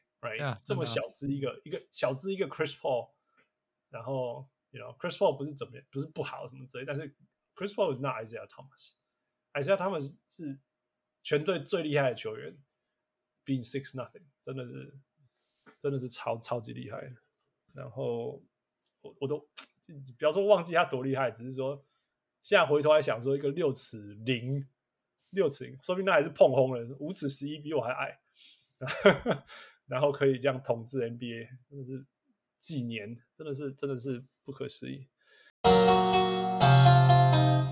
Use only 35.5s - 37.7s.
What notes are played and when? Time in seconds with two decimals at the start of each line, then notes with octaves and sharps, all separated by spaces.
35.65 A#2 F#3 A#4
35.88 F#4
36.13 F#4
36.61 C3 F3 C#4
36.85 F4
37.09 F4
37.33 D#4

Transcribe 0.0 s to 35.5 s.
，right？、Yeah, 这么小只一个一个小只一个 Chris Paul，然后，you know Chris Paul 不是怎么样，不是不好什么之类，但是 Chris Paul is not Isaiah Thomas. Isaiah Thomas 是。全队最厉害的球员，being six nothing，真的是，真的是超超级厉害。然后我我都，不要说忘记他多厉害，只是说现在回头来想说，一个六尺零，六尺零，说不定那还是碰轰人，五尺十一比我还矮，然后可以这样统治 NBA，真的是 几年，真的是真的是不可思议。